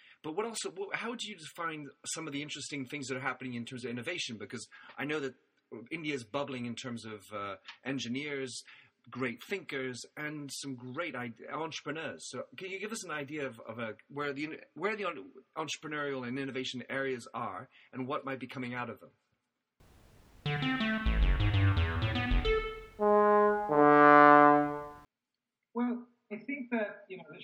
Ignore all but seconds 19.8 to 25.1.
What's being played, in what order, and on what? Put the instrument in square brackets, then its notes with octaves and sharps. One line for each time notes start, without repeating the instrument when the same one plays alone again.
[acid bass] D3
C4
A3
A1
F#1
G#2
G2
E2
A2
B3
F1
A4
[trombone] G#3
D3